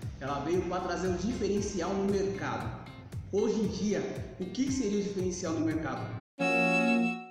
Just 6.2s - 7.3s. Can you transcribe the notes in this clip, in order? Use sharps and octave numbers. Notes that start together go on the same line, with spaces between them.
F3 A#3 C#4 F#4 E6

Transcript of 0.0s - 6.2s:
Ela veio para trazer um diferencial no mercado. Hoje em dia, o que seria o diferencial no mercado?